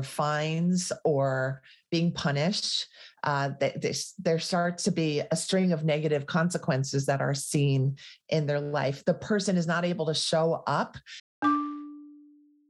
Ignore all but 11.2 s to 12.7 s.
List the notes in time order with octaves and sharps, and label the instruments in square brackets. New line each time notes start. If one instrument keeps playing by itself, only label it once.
[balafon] D4 D6